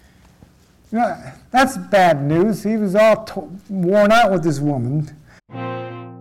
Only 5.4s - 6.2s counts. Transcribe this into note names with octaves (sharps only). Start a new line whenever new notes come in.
A#2 F3 C4